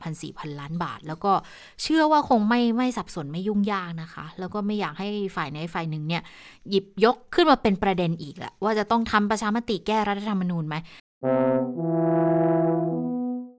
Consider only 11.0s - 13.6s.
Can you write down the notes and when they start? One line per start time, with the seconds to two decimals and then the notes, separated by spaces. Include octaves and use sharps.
11.23 C3 B3
11.76 E3 F4
12.92 B3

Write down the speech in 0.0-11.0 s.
3,400 ล้านบาท แล้วก็ เชื่อว่าคงไม่ไม่สับสนไม่ยุ่งยากนะคะ แล้วก็ไม่อยากให้ฝ่ายในฝ่ายหนึ่งเนี่ยหยิบยกขึ้นมาเป็นประเด็นอีกแหละว่าจะต้องทำประชามติแก้รัฐธรรมนูญไหม